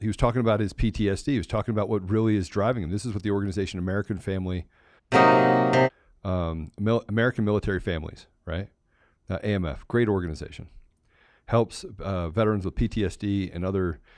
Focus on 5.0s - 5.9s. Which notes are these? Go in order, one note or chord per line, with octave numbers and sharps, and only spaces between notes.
C3 F#3 A#3 D#4
C3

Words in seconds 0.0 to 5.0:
He was talking about his PTSD. He was talking about what really is driving him. This is what the organization American Family,